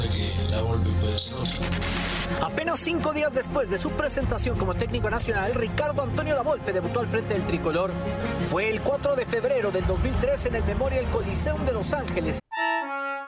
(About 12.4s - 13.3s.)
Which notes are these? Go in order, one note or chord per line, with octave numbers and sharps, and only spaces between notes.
E4 A5 A#5
C#4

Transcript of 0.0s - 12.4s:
de que la Volpe puede ser otro. Apenas cinco días después de su presentación como técnico nacional, Ricardo Antonio Lavolpe debutó al frente del tricolor. Fue el 4 de febrero del 2003 en el Memorial Coliseum de Los Ángeles,